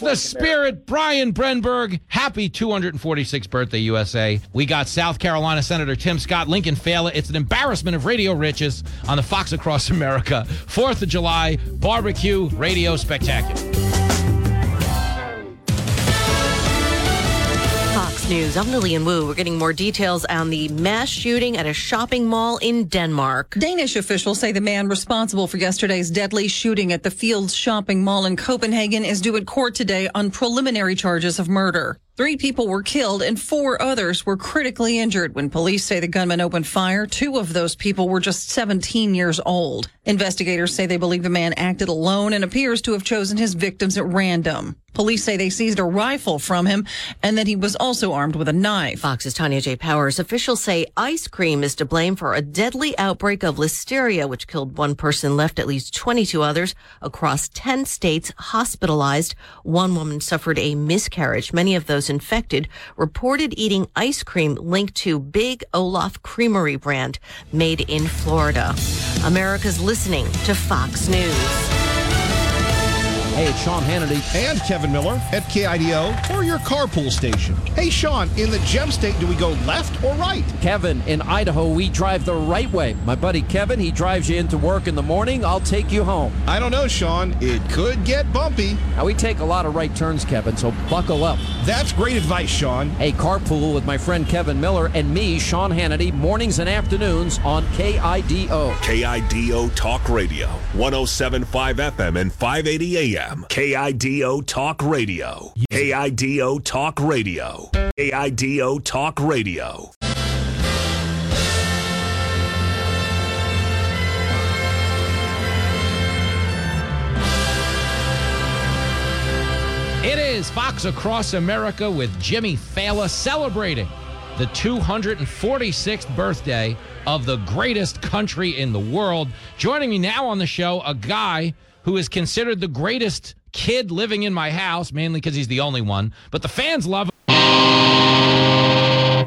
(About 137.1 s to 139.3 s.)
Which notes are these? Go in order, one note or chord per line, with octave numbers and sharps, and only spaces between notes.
C3 D#4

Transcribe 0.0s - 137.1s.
the spirit. Brian Brenberg. Happy 246th birthday, USA. We got South Carolina Senator Tim Scott, Lincoln Failla. It's an embarrassment of radio riches on the Fox Across America. 4th of July barbecue radio spectacular. News. I'm Lillian Wu. We're getting more details on the mass shooting at a shopping mall in Denmark. Danish officials say the man responsible for yesterday's deadly shooting at the Fields shopping mall in Copenhagen is due at court today on preliminary charges of murder. Three people were killed and four others were critically injured when police say the gunman opened fire. Two of those people were just 17 years old. Investigators say they believe the man acted alone and appears to have chosen his victims at random. Police say they seized a rifle from him and that he was also armed with a knife. Fox's Tanya J. Powers. Officials say ice cream is to blame for a deadly outbreak of listeria, which killed one person, left at least 22 others across 10 states hospitalized. One woman suffered a miscarriage. Many of those infected reported eating ice cream linked to Big Olaf Creamery brand made in Florida. America's listening to Fox News. Hey, it's Sean Hannity and Kevin Miller at KIDO or your carpool station. Hey, Sean, in the gem state, do we go left or right? Kevin, in Idaho, we drive the right way. My buddy Kevin, he drives you into work in the morning. I'll take you home. I don't know, Sean. It could get bumpy. Now, we take a lot of right turns, Kevin, so buckle up. That's great advice, Sean. Hey, carpool with my friend Kevin Miller and me, Sean Hannity, mornings and afternoons on KIDO. KIDO Talk Radio, 1075 FM and 580 AM. KIDO Talk Radio. KIDO Talk Radio. KIDO Talk Radio. It is Fox Across America with Jimmy Failla celebrating the 246th birthday of the greatest country in the world. Joining me now on the show, a guy who is considered the greatest kid living in my house, mainly because he's the only one. But the fans love